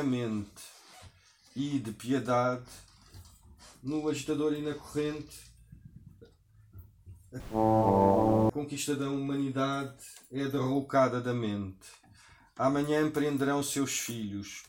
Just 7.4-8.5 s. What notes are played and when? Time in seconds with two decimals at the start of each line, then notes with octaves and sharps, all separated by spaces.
7.53 A2
7.84 G2
8.14 A2